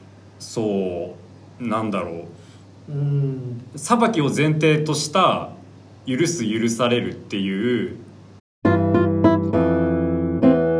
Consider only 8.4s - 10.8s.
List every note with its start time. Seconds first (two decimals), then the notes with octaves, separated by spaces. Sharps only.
8.65 G2 E3 F4
8.94 F4
9.24 E4
9.53 F2 E3
10.42 E2 E3 C4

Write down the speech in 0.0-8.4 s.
そうなんだろう。ん。う裁きを前提とした許す許されるっていう